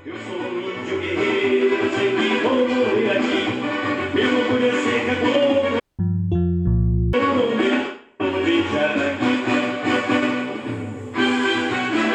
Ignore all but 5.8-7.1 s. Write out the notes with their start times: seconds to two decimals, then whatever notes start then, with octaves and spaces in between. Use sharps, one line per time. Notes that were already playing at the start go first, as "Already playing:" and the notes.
5.99 G2 F3
6.32 F2 F3 F4
6.65 C2 A#2 F3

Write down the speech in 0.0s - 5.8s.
Eu sou um índio guerreiro Sei que vou morrer Eu vou comer